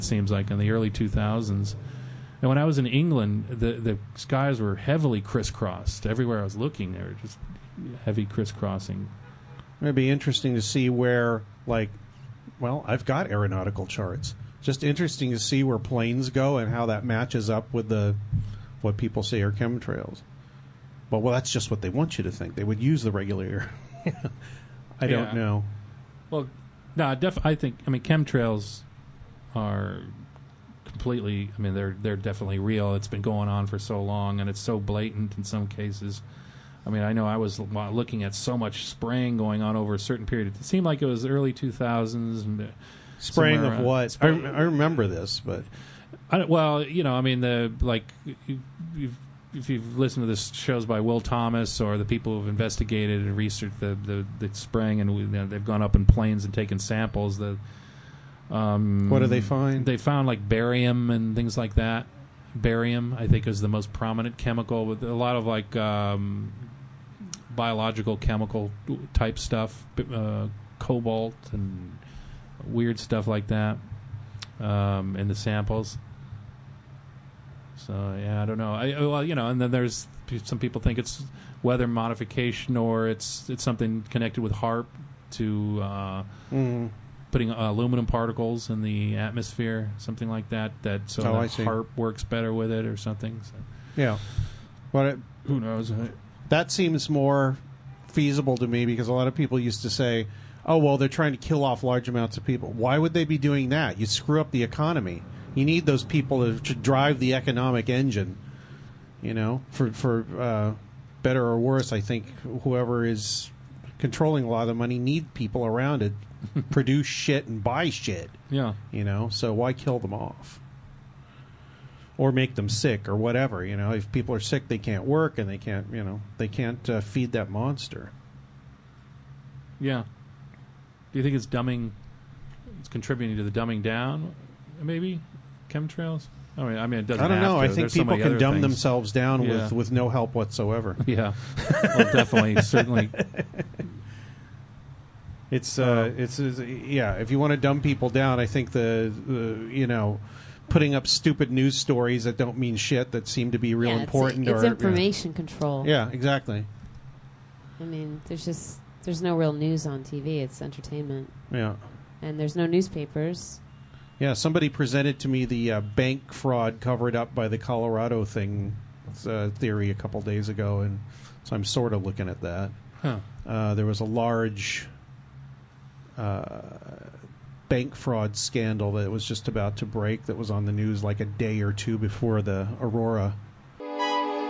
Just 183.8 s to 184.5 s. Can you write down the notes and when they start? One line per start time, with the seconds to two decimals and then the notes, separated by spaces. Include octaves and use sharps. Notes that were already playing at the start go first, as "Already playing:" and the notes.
Already playing: B3 D4 G#4
183.99 G#5 B5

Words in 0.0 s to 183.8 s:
It seems like in the early 2000s. And when I was in England, the the skies were heavily crisscrossed everywhere I was looking. They were just heavy crisscrossing. It'd be interesting to see where, like, well, I've got aeronautical charts. Just interesting to see where planes go and how that matches up with the what people say are chemtrails. But well, that's just what they want you to think. They would use the regular. I don't know. Well, no, def- I think I mean chemtrails are completely. I mean, they're they're definitely real. It's been going on for so long, and it's so blatant in some cases. I mean, I know I was wa- looking at so much spraying going on over a certain period. It seemed like it was early two thousands. Uh, spraying somewhere of around- what? I, I remember this, but I don't- well, you know, I mean, the like, you, you've, if you've listened to this shows by Will Thomas or the people who've investigated and researched the the, the spraying, and we, you know, they've gone up in planes and taken samples. The um, What do they find? They found like barium and things like that. Barium, I think, is the most prominent chemical with a lot of like um, biological chemical type stuff, uh, cobalt and weird stuff like that um, in the samples. So yeah, I don't know. I, well, you know, and then there's some people think it's weather modification or it's it's something connected with HAARP to uh, mm, putting uh, aluminum particles in the atmosphere, something like that. That so Oh, that. HAARP works better with it or something. So, yeah. But it, who knows? that seems more feasible to me because a lot of people used to say, "Oh, well, they're trying to kill off large amounts of people." Why would they be doing that? You screw up the economy. You need those people to, to drive the economic engine. You know, for for uh, better or worse, I think whoever is controlling a lot of the money need people around to produce shit and buy shit. Yeah. You know, so why kill them off? Or make them sick or whatever. You know, if people are sick, they can't work and they can't. You know, they can't uh, feed that monster. Yeah. Do you think it's dumbing? It's contributing to the dumbing down, maybe chemtrails. I mean, I mean, it doesn't. I don't have know. to. I think There's people many can dumb things. themselves down Yeah. with with no help whatsoever. Yeah. Well, definitely, certainly. It's uh, it's, it's yeah. If you want to dumb people down, I think the, the you know putting up stupid news stories that don't mean shit that seem to be real Yeah, important. It's, it's or, information control. Yeah, exactly. I mean, there's just there's no real news on TV. It's entertainment, Yeah. and there's no newspapers. Yeah, somebody presented to me the uh, bank fraud covered up by the Colorado thing uh, theory a couple days ago, and so I'm sort of looking at that. Huh. Uh, there was a large uh, bank fraud scandal that was just about to break that was on the news like a day or two before the Aurora